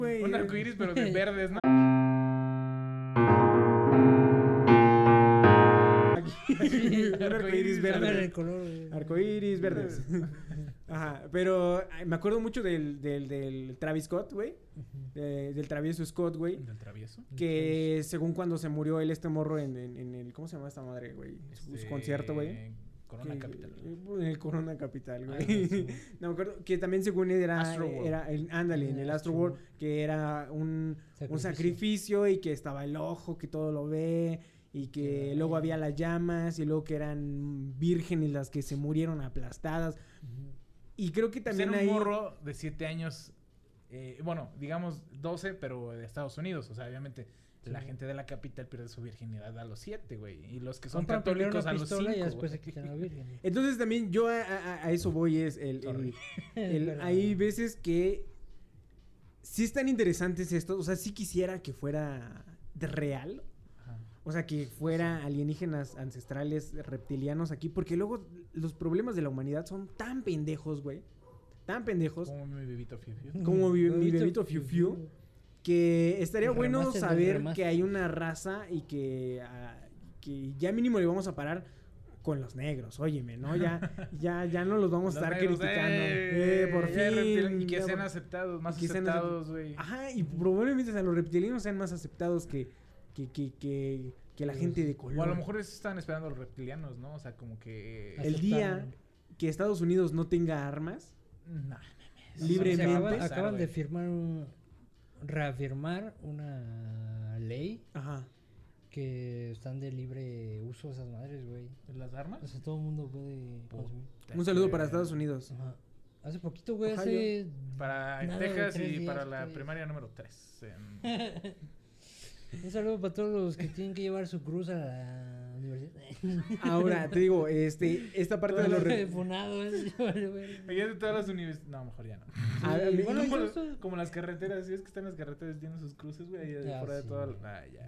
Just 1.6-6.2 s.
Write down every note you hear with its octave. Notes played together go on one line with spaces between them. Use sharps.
C3
A#2
G#2
A#2
A#2
C#3
C3
A#2
A#2
G#2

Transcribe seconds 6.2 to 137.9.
Aquí. Un arcoíris verde. Arcoíris verdes. Ajá, pero me acuerdo mucho del, del, del Travis Scott, güey. de- del travieso Scott, güey. Del travieso. Que según cuando se murió él, este morro en, en, en el... ¿Cómo se llama esta madre, güey? Su, su Este, concierto, güey. Corona que- Capital. En el Corona Capital, güey. Algo así. no me acuerdo. Que también según era. Astro World. era el, ándale, en el Astro World. Que era un, un Sacrificio. sacrificio y que estaba el ojo que todo lo ve. Y que luego había las llamas. Y luego que eran vírgenes las que se murieron aplastadas. Y creo que también hay. un morro de 7 años, eh, bueno, digamos 12, pero de Estados Unidos. O sea, obviamente la gente de la capital pierde su virginidad a los 7, güey. Y los que son Compran católicos a los 5. pistola y después se quitan la virgen. Entonces también yo a, a- a eso voy es el, el- el- Pero- hay veces que sí están interesantes estos, o sea, sí quisiera que fuera de real, o sea, que fuera alienígenas ancestrales reptilianos aquí, porque luego los problemas de la humanidad son tan pendejos, güey, tan pendejos, Como mi bebito Fiu Fiu. como mi, bebito Fiu Fiu, que estaría bueno saber que hay una raza y que, ah, que ya mínimo le vamos a parar con los negros, óyeme, ¿no? Ya, ya, ya no los vamos a estar negros, criticando. eh, Eh, por fin. Y que ya sean aceptados, más aceptados, güey. Ajá, y probablemente o sea, los reptilianos sean más aceptados que, que, que, que, que la gente de color. O a lo mejor estaban esperando los reptilianos, ¿no? O sea, como que... el día que Estados Unidos no tenga armas, Nah, libremente. Se acaba- Empezar, acaban de firmar un, reafirmar una ley ajá. que están de libre uso esas madres, güey. ¿Las armas? O sea, todo el mundo puede consumir. Un saludo para Estados Unidos. Ajá. Hace poquito, güey, hace... Para Nada Texas y días, para la primaria número 3. Un saludo para todos los que tienen que llevar su cruz a la universidad. Ahora, te digo, este, esta parte de los... re- Funado, de todas las universidades. No, mejor ya no. bueno, como, las- estoy- como las carreteras, si es que están las carreteras, tienen sus cruces, güey, ahí Ya, fuera de todo. güey. Ah, ya.